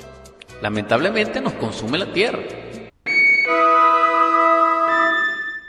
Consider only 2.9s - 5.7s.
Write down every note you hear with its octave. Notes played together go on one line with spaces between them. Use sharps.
C#7
E4 B4 E5 D#6
A6